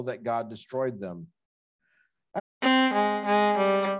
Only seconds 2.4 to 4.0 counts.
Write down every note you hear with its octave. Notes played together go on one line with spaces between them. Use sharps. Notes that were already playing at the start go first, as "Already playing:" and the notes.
C4
G#3
G#3
G3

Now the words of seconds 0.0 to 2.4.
that God destroyed them. I